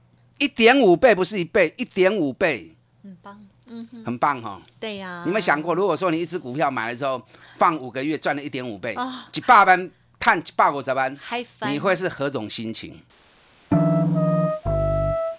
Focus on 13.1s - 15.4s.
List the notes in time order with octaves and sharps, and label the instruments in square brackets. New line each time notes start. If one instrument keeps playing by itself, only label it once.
[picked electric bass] D#3 F3 D4 [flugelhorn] E5
[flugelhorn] D#5
[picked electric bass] G1 [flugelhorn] E5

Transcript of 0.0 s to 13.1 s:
一点五倍不是一倍，一点五倍，很棒，嗯哼，很棒哈、对呀、你有没有想过，如果说你一只股票买了之后放五个月赚了一点五倍啊，一百万探一百五十万，你会是何种心情？